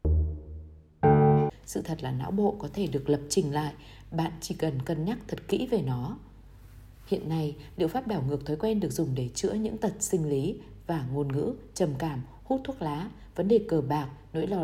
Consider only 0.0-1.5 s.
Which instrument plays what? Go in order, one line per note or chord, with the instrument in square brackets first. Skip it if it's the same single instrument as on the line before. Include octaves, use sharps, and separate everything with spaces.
[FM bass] D#2
[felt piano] D2 [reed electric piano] A4 G5